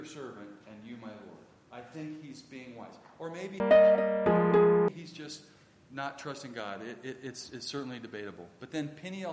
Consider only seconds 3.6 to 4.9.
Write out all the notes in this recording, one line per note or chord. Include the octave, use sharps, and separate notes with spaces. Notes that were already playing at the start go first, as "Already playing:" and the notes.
Already playing: G3 A#3
D#5
D#5
F3 G#3 G#4
G#4